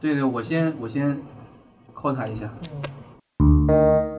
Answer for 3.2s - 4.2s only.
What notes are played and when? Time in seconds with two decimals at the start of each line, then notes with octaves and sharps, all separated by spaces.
3.40 D2
3.68 D#3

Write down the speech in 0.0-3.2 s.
对对，我先我先 call 他一下，嗯，